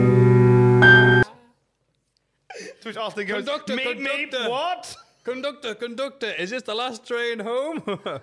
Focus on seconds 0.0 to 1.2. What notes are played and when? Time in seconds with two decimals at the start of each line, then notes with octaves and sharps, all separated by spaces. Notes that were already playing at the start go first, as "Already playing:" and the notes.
Already playing: B2 G3
0.82 G6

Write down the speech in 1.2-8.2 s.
to which Austin goes, Conductor, meep, meep, conductor." what? Conductor, conductor, is this the last train home?